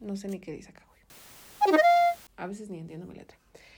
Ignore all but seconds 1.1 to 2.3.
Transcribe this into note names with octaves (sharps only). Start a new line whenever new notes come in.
G#5
G4
D#4
D#5
F5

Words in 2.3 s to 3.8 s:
A veces ni entiendo mi letra.